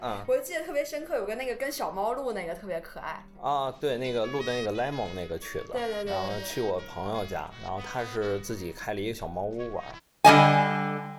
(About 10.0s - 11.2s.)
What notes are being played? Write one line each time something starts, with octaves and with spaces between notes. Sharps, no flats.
D3 G3 D#5 G#5